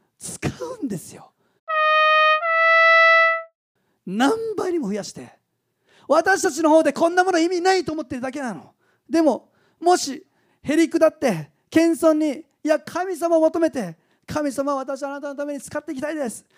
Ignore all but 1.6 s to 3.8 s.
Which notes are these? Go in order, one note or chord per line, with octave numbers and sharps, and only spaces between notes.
D#5
E5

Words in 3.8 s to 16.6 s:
何倍にも増やして私たちの方でこんなもの意味ないと思ってるだけなの。でももしへりくだって謙遜にいや神様を求めて神様私はあなたのために使っていきたいです。